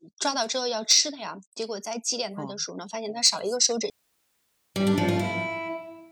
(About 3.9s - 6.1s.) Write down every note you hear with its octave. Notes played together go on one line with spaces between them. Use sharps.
G3
D4
F3
F4
E4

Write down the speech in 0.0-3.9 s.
抓到之后要吃他呀，结果在祭奠他的时候呢，发现他少了一个手指。